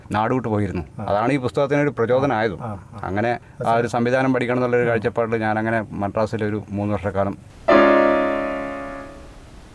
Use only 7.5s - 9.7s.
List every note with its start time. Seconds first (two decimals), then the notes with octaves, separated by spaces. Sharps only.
7.68 G#3 C#4 D#4 F4 D5 E5